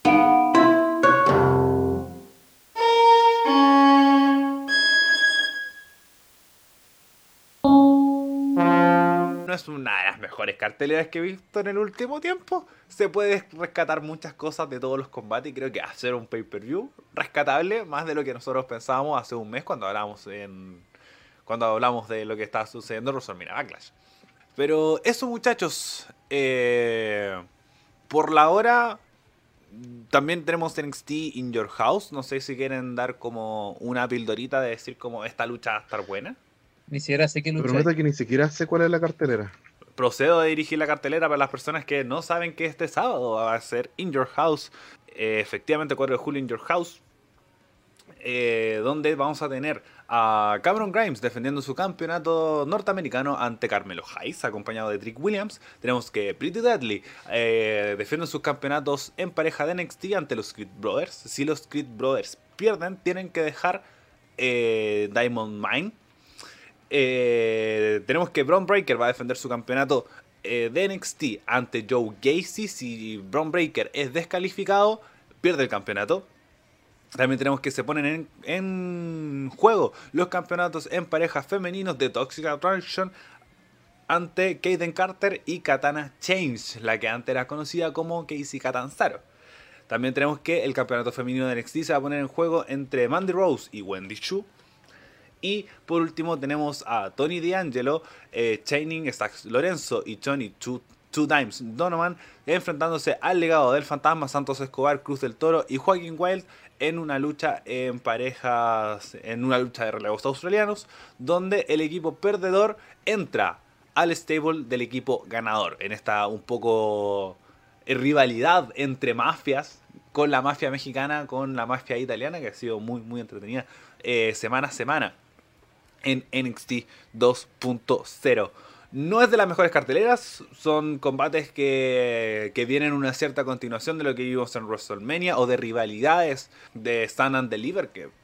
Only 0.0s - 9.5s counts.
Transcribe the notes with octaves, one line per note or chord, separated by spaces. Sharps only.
B3 D#4 F5 D7
E4 C6
C#5 F#6
C2 F2
A#4
C#4
G#6
C#4
F3